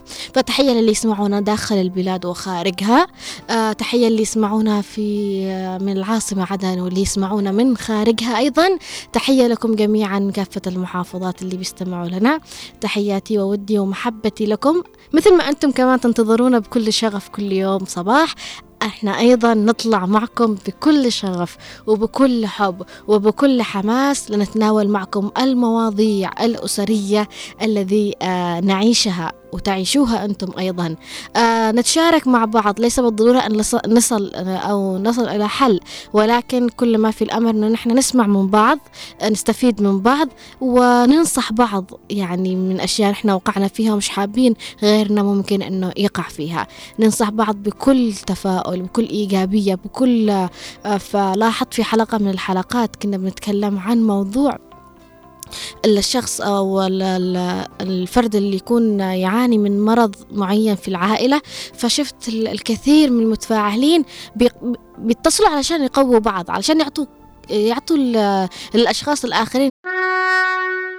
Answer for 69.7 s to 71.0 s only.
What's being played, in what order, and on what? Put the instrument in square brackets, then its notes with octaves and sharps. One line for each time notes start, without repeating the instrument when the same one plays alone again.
[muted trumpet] F#4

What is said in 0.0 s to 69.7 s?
فتحية للي يسمعونا داخل البلاد وخارجها. آه تحية اللي يسمعونا في آه من العاصمة عدن واللي يسمعونا من خارجها أيضا. تحية لكم جميعا كافة المحافظات اللي بيستمعوا لنا. تحياتي وودي ومحبتي لكم. مثل ما أنتم كمان تنتظرونا بكل شغف كل يوم صباح. إحنا أيضا نطلع معكم بكل شغف وبكل حب وبكل حماس لنتناول معكم المواضيع الأسرية الذي آه نعيشها. وتعيشوها أنتم أيضا. آه نتشارك مع بعض. ليس بالضرورة أن نصل أو نصل إلى حل ولكن كل ما في الأمر أنه نحن نسمع من بعض نستفيد من بعض وننصح بعض يعني من أشياء نحن وقعنا فيها ومش حابين غيرنا ممكن أنه يقع فيها. ننصح بعض بكل تفاؤل بكل إيجابية بكل آه فلاحظت في حلقة من الحلقات كنا بنتكلم عن موضوع الشخص أو الفرد اللي يكون يعاني من مرض معين في العائلة فشفت الكثير من المتفاعلين بيتصلوا علشان يقووا بعض علشان يعطوا يعطوا للأشخاص الآخرين